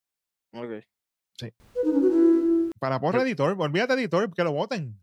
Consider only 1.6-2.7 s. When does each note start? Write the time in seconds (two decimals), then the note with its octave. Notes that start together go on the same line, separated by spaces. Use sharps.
1.75 B4
1.84 D#4
1.93 C#4
2.02 F#4
2.11 E4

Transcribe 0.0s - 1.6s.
Ok. Sí.